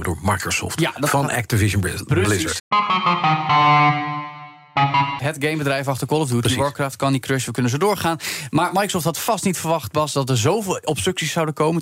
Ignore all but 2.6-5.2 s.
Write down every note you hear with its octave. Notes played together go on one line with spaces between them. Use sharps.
G#3
F#3
F3
D#3
D3
C#3
C#3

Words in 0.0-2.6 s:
door Microsoft Ja, van gaat- Activision Blizz- Precies, Blizzard.